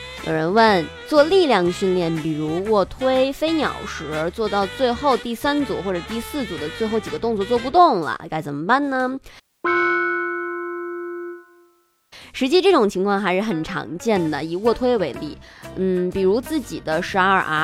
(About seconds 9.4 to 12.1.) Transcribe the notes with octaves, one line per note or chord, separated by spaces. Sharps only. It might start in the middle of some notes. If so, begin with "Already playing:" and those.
F4 C6 E6 F#6 G6 C#7